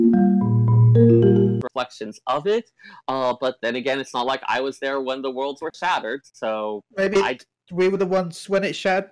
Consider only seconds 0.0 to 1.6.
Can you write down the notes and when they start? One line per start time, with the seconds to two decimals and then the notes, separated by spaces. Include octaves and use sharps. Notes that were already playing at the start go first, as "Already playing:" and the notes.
Already playing: A#3 F4
0.14 G3
0.41 A#2
0.68 A#2
0.95 A#3 A#4
1.10 F4
1.22 G3 G4
1.36 G4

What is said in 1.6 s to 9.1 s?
reflections of it. Uh, but then again, it's not like I was there when the worlds were shattered, so Maybe I- we were the ones when it shattered